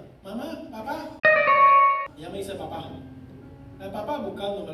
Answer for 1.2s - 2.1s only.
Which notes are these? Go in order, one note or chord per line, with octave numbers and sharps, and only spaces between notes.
D#5
D5
C#5